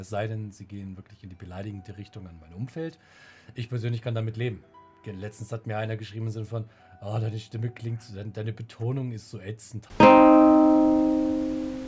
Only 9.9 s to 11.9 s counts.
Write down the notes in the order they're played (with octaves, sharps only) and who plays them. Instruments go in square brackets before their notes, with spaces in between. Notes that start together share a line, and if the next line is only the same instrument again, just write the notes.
[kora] C4 D#4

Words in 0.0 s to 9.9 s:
Es sei denn, sie gehen wirklich in die beleidigende Richtung an mein Umfeld. Ich persönlich kann damit leben. Letztens hat mir einer geschrieben im Sinne von, oh, deine Stimme klingt, deine Betonung ist so ätzend.